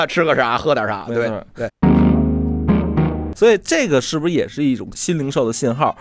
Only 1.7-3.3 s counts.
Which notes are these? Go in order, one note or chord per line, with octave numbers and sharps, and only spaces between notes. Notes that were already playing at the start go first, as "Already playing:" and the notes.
D#2 D#3 F#3 G#3 A#3 C4 F#4
F3 G#3
D#3 F#3